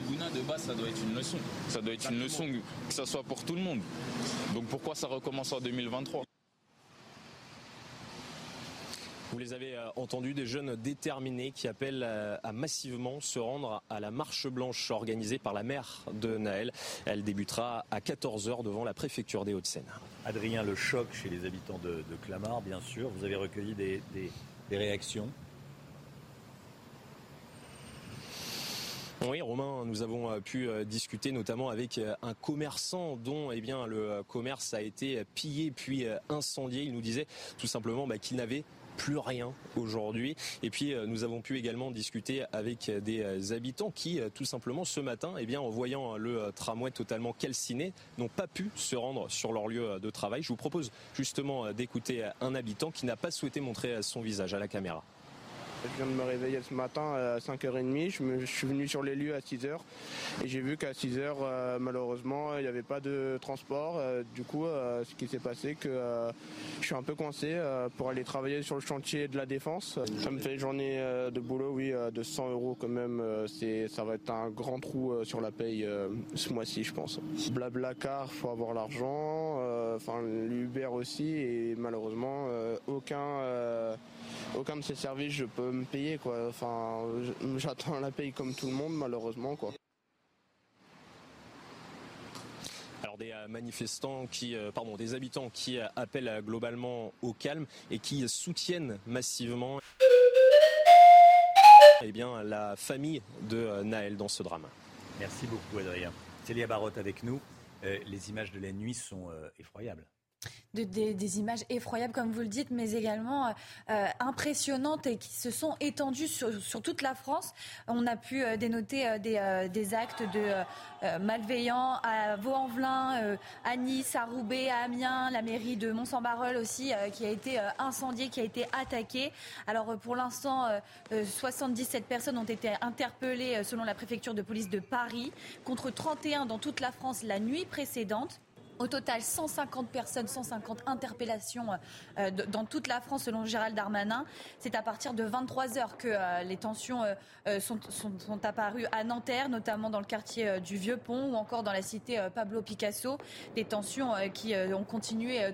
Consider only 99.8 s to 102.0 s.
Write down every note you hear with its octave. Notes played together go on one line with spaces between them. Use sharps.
C5
B4
C5
D5
D#5
F5
G5
G#5
D5